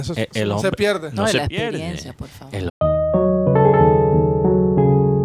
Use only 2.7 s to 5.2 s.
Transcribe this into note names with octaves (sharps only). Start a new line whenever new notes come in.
D#2 D#5
F#3 C#5
C#3 B4
A4
G#4
A4
D#2
D#2
F#3
C#3 G#4